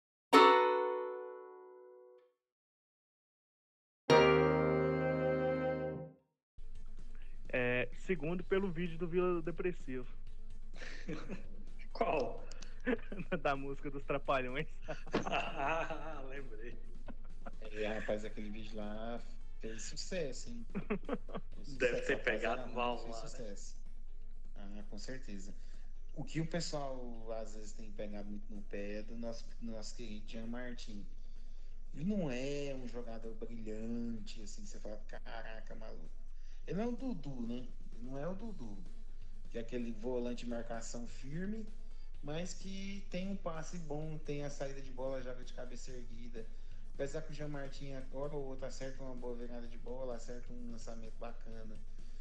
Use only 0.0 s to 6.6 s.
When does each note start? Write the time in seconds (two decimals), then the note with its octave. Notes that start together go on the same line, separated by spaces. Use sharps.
0.33 D4 F#4 A4 B4 F#5 A#5
4.10 D#2 D#3 C4 G4 A#4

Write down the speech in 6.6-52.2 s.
É, segundo, pelo vídeo do Vila Depressivo. Qual? da música dos Trapalhões. ah, lembrei. É, rapaz, aquele vídeo lá fez sucesso, hein? Fez sucesso. Deve ter pegado mal fez lá. Né? Sucesso. Né? Ah, com certeza. O que o pessoal às vezes tem pegado muito no pé é do nosso, nosso querido Jean Martin. Ele não é um jogador brilhante, assim, você fala, caraca, maluco. Ele é o Dudu, né? Não é o Dudu. Que é aquele volante de marcação firme, mas que tem um passe bom, tem a saída de bola, joga de cabeça erguida. Apesar que o Jean Martin agora ou outro acerta uma boa virada de bola, acerta um lançamento bacana.